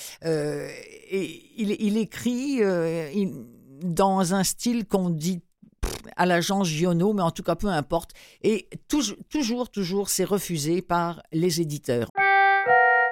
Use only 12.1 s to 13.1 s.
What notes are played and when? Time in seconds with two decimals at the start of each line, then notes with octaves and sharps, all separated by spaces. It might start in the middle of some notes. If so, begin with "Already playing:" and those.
12.18 G4 G5 C#7
12.66 A#4 B4 F5 F#5